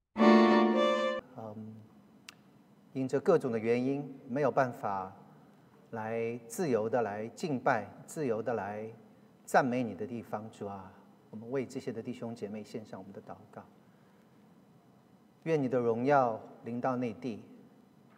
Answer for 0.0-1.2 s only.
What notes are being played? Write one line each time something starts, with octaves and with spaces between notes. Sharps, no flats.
A3 A#3 D4 F4 F#4 D5
C5 D5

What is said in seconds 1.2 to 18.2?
嗯。因着各种的原因，没有办法来自由的来敬拜、自由的来赞美你的地方，主啊，我们为这些的弟兄姐妹献上我们的祷告。愿你的荣耀临到内地，